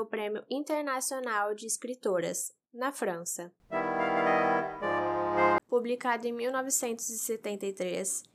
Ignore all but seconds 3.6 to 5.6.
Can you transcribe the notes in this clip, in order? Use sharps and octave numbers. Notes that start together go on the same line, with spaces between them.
D#3 G3 B3 E4 E5
F5
F5
D#5
G#2 F3 G#3 D5
C5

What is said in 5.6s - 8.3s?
publicado em 1973